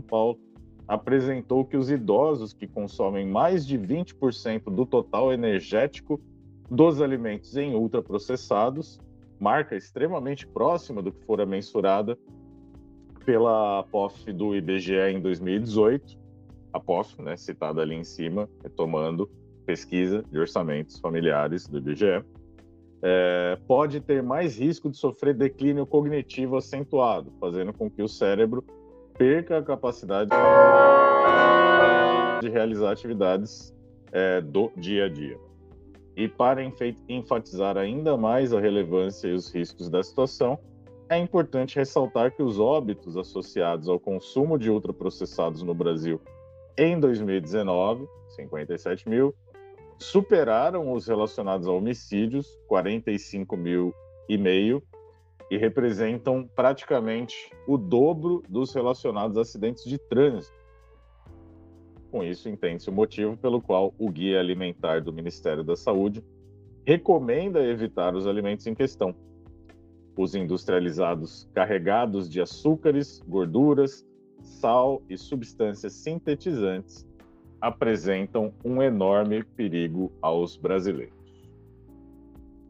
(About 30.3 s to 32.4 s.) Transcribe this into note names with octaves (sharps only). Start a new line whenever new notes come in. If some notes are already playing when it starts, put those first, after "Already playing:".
Already playing: B2 G#3 C#4 F4 A5
C#5
B2 G#3 C#4 F4
F2 F3 B3 F#4
F3 B3 F#4 D5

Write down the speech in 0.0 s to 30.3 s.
Paulo apresentou que os idosos que consomem mais de 20% do total energético dos alimentos em ultraprocessados, marca extremamente próxima do que fora mensurada, pela POF do IBGE em 2018, a POF, né, citada ali em cima, retomando pesquisa de orçamentos familiares do IBGE, é, pode ter mais risco de sofrer declínio cognitivo acentuado, fazendo com que o cérebro perca a capacidade